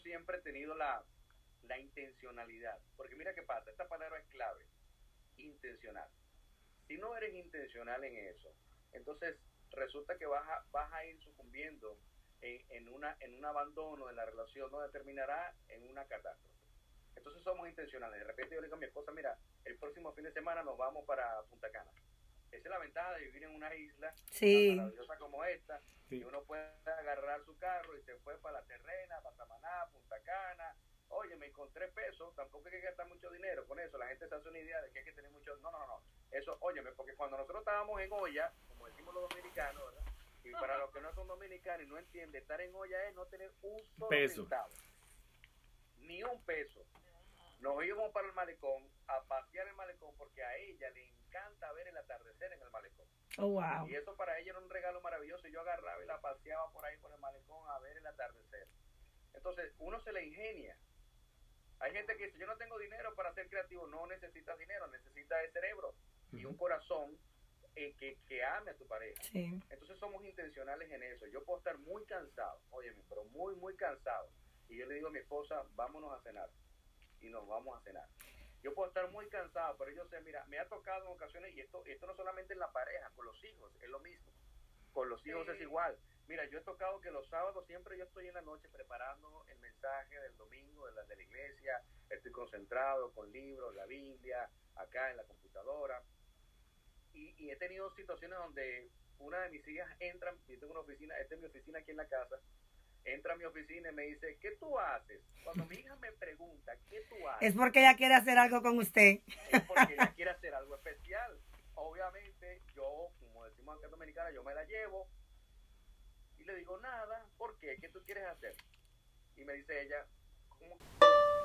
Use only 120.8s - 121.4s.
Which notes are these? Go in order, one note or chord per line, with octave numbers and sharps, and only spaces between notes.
D5